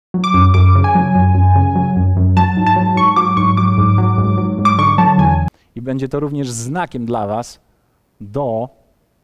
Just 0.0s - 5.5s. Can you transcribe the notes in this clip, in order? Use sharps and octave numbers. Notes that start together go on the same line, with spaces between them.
F#3
D6
F#2
F#2 D6
C#3
G#5
F#3
F#2
F#2
C#3
F#3
F#2
F#2
F#3 A5
G#2
A5
F#3
G#2 C#6
F#3 D6
G#2 C#6
F#3 D6
G#2
F#3
G#2
F#3
G#2
D6
D3 C#6
F#3 A5
E2 G#5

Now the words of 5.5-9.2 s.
i będzie to również znakiem dla was do